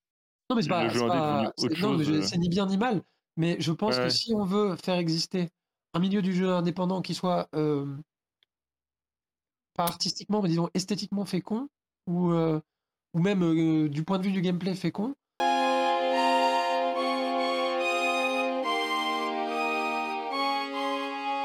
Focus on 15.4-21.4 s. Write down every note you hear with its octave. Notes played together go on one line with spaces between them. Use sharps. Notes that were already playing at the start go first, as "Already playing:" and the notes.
Already playing: C4 F4 G#4 G#5
A#5
C4 F4 G#4 C#6
C#6
D#6
A#3 D#4 G4 C6
D#6
C#4 G#4 C#6
C6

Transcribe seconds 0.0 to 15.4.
Non, mais c'est pas, pas- non, mais c'est ni bien ni mal. Mais je pense Ouais, que si on veut faire exister un milieu du jeu indépendant qui soit euh, pas artistiquement, mais disons esthétiquement fécond, ou, euh, ou même euh, du point de vue du gameplay fécond,